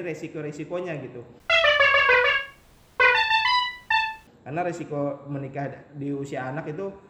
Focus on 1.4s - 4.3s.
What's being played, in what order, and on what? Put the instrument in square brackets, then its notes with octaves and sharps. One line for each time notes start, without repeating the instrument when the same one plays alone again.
[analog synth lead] E5
D5
C#5
C#5
B4
C#5
B4
A5
A5
B5
A5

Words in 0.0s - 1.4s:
resiko-resikonya gitu.